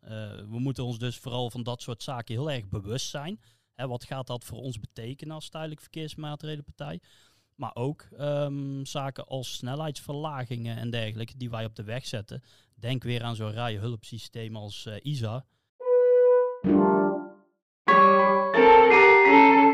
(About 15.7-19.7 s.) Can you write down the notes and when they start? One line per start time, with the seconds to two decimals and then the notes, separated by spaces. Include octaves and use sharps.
15.82 B4
16.64 D#3 G3 A3 D4 F4 A#4
17.88 G3 C#5 B6
18.19 B5
18.54 C4 A4 A#4 A5 A6
18.90 G4 F#5 A#5 C7 D#7
19.25 C#4 A4 A#5 B6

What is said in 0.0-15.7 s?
Eh, we moeten ons dus vooral van dat soort zaken heel erg bewust zijn. Hè, wat gaat dat voor ons betekenen als tijdelijk verkeersmaatregelenpartij? Maar ook ehm, zaken als snelheidsverlagingen en dergelijke die wij op de weg zetten. Denk weer aan zo'n rijhulpsysteem als eh, ISA,